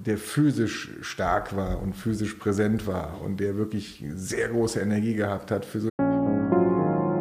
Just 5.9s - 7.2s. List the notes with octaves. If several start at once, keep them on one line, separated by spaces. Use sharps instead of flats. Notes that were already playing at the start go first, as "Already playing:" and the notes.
A#1 C#4
G#2
F#3 F4
D#3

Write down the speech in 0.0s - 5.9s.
der physisch stark war und physisch präsent war und der wirklich sehr große Energie gehabt hat, für so